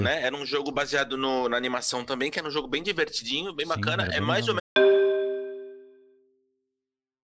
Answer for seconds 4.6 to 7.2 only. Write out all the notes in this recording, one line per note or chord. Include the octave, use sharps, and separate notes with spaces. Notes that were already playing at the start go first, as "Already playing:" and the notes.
C4 G4 D#5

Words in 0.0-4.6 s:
né? Era um jogo baseado no- na animação também, que era um jogo bem divertidinho, bem Sim, bacana. É bem mais ou legal.